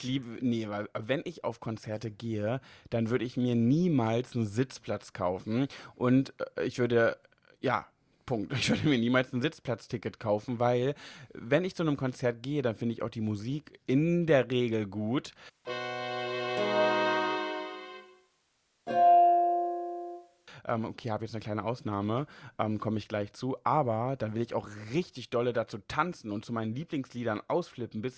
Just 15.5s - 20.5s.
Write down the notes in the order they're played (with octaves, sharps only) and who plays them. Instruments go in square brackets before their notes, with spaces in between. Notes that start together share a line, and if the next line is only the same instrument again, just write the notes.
[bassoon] B2 [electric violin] F#4 C5
[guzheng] G#3 [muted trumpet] D#4
[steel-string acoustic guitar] F4 C5 C#5 F5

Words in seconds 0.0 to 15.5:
ich liebe, nee, weil wenn ich auf Konzerte gehe, dann würde ich mir niemals einen Sitzplatz kaufen und äh, ich würde, ja, Punkt. Ich würde mir niemals ein Sitzplatzticket kaufen, weil wenn ich zu einem Konzert gehe, dann finde ich auch die Musik in der Regel gut.